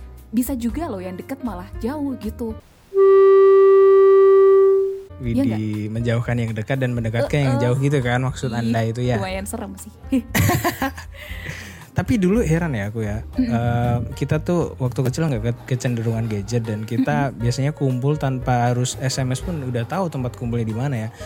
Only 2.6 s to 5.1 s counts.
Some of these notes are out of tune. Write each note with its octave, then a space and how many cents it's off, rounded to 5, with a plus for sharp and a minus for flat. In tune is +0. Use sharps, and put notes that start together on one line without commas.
G4 -15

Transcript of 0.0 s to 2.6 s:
bisa juga loh yang dekat malah jauh gitu.